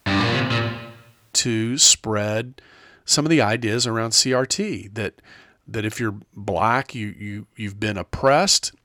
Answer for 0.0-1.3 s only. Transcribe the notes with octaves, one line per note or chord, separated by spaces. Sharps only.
G2
A#2
C3
A#2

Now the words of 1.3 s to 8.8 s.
to spread some of the ideas around CRT that that if you're black, you you you've been oppressed